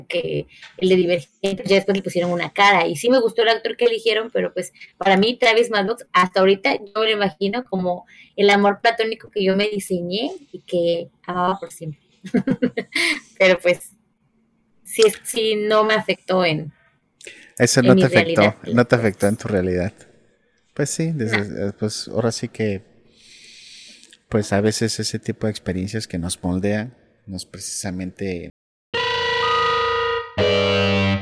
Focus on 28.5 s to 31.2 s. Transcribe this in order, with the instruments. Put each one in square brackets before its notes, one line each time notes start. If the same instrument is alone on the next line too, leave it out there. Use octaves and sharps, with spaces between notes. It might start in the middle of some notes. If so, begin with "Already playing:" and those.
[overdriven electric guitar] A#4 B4
[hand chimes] D#6
[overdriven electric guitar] G2 D5 [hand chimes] G#4 B4 D#5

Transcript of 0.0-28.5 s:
que el de Divergente, ya después le pusieron una cara, y sí me gustó el actor que eligieron, pero pues para mí Travis Maddox, hasta ahorita yo me lo imagino como el amor platónico que yo me diseñé y que amaba por siempre. pero pues sí, sí no me afectó en eso no te afectó, no te afectó en tu realidad. Pues sí, desde, pues ahora sí que, pues a veces ese tipo de experiencias que nos moldean, nos precisamente